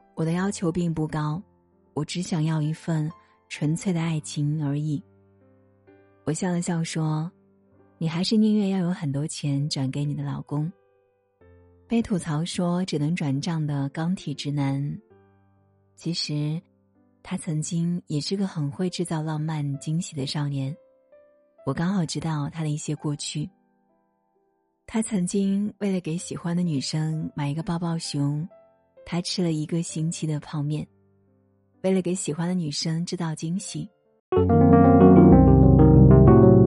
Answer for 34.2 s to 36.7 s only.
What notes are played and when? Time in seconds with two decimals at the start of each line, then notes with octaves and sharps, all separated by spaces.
34.32 F#4
34.36 F#2 A4
34.49 A#3
34.53 D#3
34.61 C4
34.68 F#2 A#3
34.84 F#3 C4
35.00 F#2 F#4
35.16 D#3 F4
35.31 C2 C4
35.47 C3
35.63 F#3
35.79 D#3
35.96 C2
36.11 C3
36.27 A2 F#4
36.43 F#3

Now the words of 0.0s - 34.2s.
我的要求并不高，我只想要一份纯粹的爱情而已。我笑了笑说：“你还是宁愿要有很多钱转给你的老公。”被吐槽说只能转账的钢铁直男，其实他曾经也是个很会制造浪漫惊喜的少年。我刚好知道他的一些过去。他曾经为了给喜欢的女生买一个抱抱熊。他吃了一个星期的泡面，为了给喜欢的女生制造惊喜，